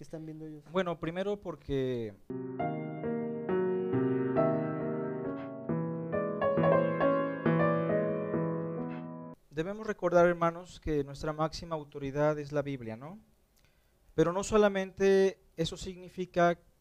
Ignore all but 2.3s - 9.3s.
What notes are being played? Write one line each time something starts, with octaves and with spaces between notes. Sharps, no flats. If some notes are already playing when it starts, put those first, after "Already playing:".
Already playing: C3 F#3
D#3 F5
A#3
F#3
C3
D#3 E5
A#3
C#4
E3
G#3 D5
C#5
E3
C#5
C5
C#4 C#5
E3
D5
G#3 D#5
E3
B3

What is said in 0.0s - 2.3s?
están viendo ellos? Bueno, primero porque